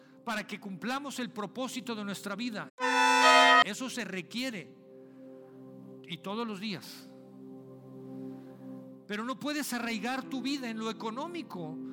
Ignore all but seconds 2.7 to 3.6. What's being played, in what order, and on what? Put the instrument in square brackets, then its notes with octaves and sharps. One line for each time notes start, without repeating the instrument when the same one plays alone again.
[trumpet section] C4 B4 A5
[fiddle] D#5 F5